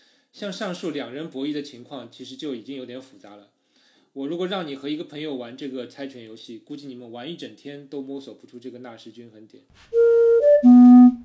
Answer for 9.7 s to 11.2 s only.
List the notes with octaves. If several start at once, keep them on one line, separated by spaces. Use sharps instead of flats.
A#4
D5
B3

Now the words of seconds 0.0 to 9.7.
像上述两人博弈的情况，其实就已经有点复杂了。我如果让你和一个朋友玩这个猜拳游戏，估计你们玩一整天都摸索不出这个纳什均衡点。